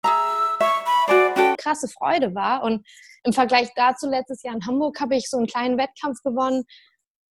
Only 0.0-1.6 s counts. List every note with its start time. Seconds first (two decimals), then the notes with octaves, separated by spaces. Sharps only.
0.04 G#4 E5 A#5 E6
0.61 E5 C#6
0.86 B5
1.08 F#4 G#4 C5 D5
1.36 C#4 F#4 A4 G5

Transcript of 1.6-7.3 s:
krasse Freude war. Und im Vergleich dazu letztes Jahr in Hamburg habe ich so einen kleinen Wettkampf gewonnen.